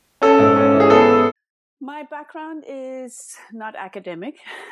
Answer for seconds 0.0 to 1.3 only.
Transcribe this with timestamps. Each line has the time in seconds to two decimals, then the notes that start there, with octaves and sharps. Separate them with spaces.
0.22 C#4 A4
0.39 G#2
0.56 C#4
0.73 E3
0.80 G#4
0.90 B3 A4